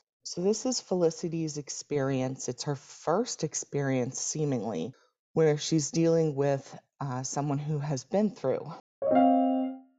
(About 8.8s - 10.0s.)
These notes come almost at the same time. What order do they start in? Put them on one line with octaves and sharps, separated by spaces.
C#5 D#5 C4 F5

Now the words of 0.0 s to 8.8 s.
so this is Felicity's experience. It's her first experience, seemingly, where she's dealing with uh, someone who has been through